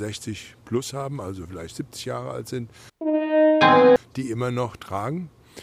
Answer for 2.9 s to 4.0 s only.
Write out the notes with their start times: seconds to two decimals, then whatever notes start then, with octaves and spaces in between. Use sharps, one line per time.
3.01 D#4
3.61 B2 F#3 C4 G#5